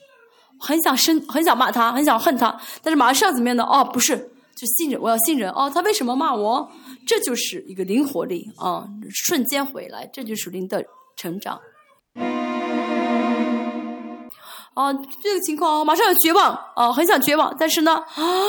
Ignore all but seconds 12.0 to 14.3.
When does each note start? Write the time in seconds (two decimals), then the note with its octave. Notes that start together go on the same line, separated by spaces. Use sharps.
12.18 A#3 B3 D#4 F4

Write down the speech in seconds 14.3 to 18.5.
啊，这个情况马上要绝望啊，很想绝望，但是呢，啊，